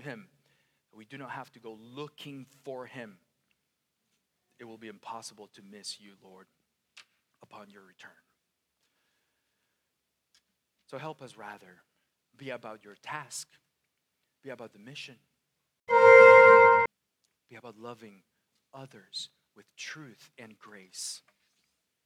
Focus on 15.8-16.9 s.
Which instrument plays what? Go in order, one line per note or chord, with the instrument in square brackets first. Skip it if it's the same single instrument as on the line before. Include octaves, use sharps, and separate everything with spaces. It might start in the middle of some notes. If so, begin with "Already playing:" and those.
[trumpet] A#4 [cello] C5